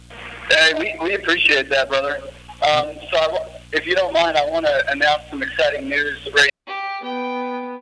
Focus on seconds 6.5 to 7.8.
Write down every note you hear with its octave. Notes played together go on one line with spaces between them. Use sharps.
G4
B3 G5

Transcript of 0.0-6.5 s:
Hey, we, we appreciate that, brother. Um, so, I, if you don't mind, I want to announce some exciting news right